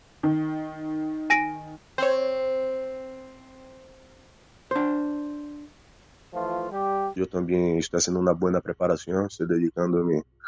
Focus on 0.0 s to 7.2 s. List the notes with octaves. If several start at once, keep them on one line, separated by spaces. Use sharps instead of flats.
D#3
G#5 A#6 D7
C4 C5 C#5
D4 C5
E3 F3 A3 F4
G3 G4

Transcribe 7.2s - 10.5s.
Eu também estou sendo uma boa preparação, estou dedicando-me